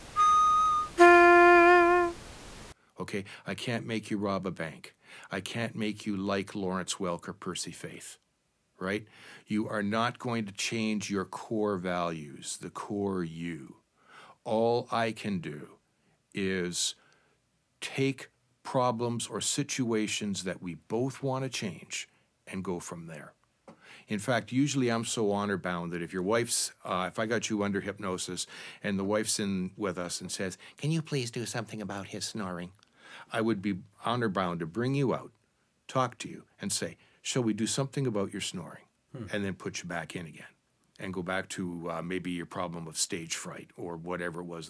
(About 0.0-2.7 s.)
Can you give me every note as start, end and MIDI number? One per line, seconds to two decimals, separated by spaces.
0.17 0.80 87
0.99 2.05 65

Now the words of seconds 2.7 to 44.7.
Okay? I can't make you rob a bank. I can't make you like Lawrence Welk or Percy Faith right? You are not going to change your core values, the core you. All I can do is take problems or situations that we both want to change and go from there. In fact, usually I'm so honor bound that if your wife's, uh, if I got you under hypnosis and the wife's in with us and says, Can you please do something about his snoring? I would be honor bound to bring you out, talk to you, and say, Shall we do something about your snoring? And then put you back in again and go back to uh, maybe your problem of stage fright or whatever it was